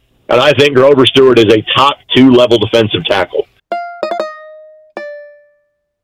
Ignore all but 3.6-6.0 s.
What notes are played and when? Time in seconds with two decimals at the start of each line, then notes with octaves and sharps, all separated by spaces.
3.72 F5
4.03 D#5
4.11 F5
4.20 D#5
4.97 D5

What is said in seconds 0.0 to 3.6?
And I think Grover Stewart is a top two level defensive tackle.